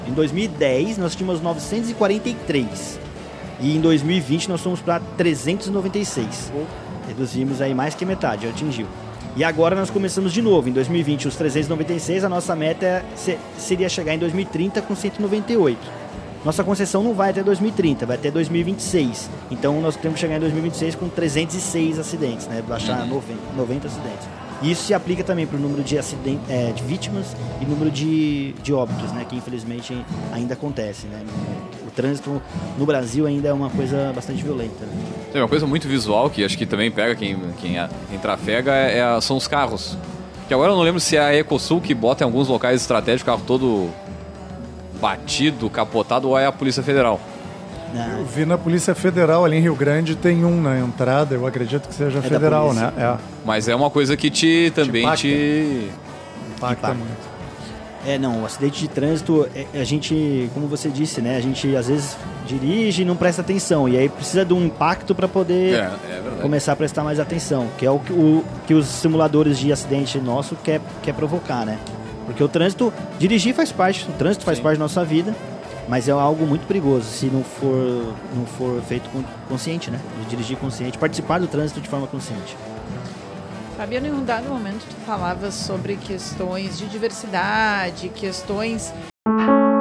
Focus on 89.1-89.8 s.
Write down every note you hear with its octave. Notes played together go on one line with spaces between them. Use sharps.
A3
C#4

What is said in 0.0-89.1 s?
Em 2010 nós tínhamos 943. E em 2020 nós fomos para 396. Reduzimos aí mais que metade, atingiu. E agora nós começamos de novo. Em 2020, os 396, a nossa meta se- seria chegar em 2030 com 198. Nossa concessão não vai até 2030, vai até 2026. Então nós temos que chegar em 2026 com 306 acidentes, né? Baixar 90, 90 acidentes. E isso se aplica também para o número de, acidente, é, de vítimas e número de, de óbitos, né? Que infelizmente ainda acontece, né? O trânsito no Brasil ainda é uma coisa bastante violenta. Né? Tem uma coisa muito visual que acho que também pega quem, quem, a- quem trafega é, é- são os carros. Que agora eu não lembro se é a Ecosul que bota em alguns locais estratégicos o carro todo batido, capotado, ou é a Polícia Federal. Eu vi na Polícia Federal ali em Rio Grande tem um na entrada, eu acredito que seja da federal, né? É, Mas é uma coisa que te também impacta. te. impacta Impacta. muito. É, não, o acidente de trânsito, é- a gente, como você disse, né? A gente às vezes dirige e não presta atenção. E aí precisa de um impacto para poder É, é começar a prestar mais atenção, que é o que, o, que os simuladores de acidente nosso quer, quer provocar, né? Porque o trânsito, dirigir faz parte, o trânsito faz Sim. parte da nossa vida. Mas é algo muito perigoso se não for, não for feito consciente, né? De dirigir consciente, participar do trânsito de forma consciente. Fabiano, em um dado momento tu falavas sobre questões de diversidade, questões